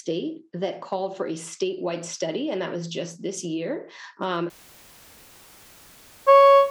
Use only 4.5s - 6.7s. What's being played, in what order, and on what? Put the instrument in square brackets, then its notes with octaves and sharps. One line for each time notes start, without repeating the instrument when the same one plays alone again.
[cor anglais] C#5